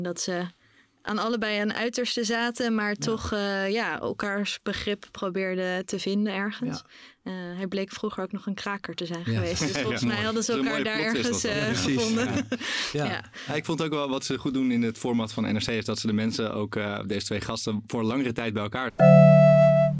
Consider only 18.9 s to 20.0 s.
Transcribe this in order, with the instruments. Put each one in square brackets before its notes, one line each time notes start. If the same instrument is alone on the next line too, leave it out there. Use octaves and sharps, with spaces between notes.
[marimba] D3 F#3 C5 [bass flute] E5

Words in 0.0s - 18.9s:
Dat ze aan allebei aan uiterste zaten, maar toch eh, ja, elkaars begrip probeerden te vinden ergens. Eh, hij bleek vroeger ook nog een kraker te zijn Ja. geweest. Dus volgens Ja, mij hadden ze elkaar daar ergens eh, gevonden. Ja. Ja. Ja, ik vond ook wel wat ze goed doen in het format van NRC is dat ze de mensen ook, eh, deze twee gasten, voor een langere tijd bij elkaar